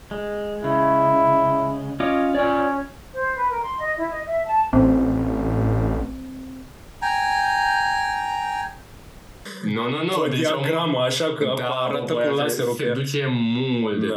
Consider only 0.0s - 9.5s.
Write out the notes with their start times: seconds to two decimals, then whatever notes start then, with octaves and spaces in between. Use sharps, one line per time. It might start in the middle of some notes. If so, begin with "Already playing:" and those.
0.11 G#3
0.64 C#3 E4
2.00 C#4 F4 D#5 D6
2.35 C#4 F4 C#5 D5
3.12 C5
3.35 B4
3.49 A#4
3.62 C6
3.80 D#5
3.96 E4
4.11 D#5
4.25 E5
4.44 A5
4.73 A1 C4
7.02 G5 G#5 A#5